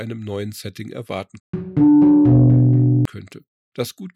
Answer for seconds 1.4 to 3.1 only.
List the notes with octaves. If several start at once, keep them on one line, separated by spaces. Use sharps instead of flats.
F#3
D3
F#3
B2
F#3
D3